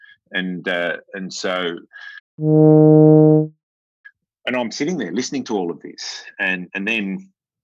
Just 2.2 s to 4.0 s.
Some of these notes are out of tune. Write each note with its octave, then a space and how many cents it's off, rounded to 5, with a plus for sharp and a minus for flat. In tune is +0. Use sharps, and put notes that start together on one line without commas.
D#3 -15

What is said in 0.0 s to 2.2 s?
and uh, and so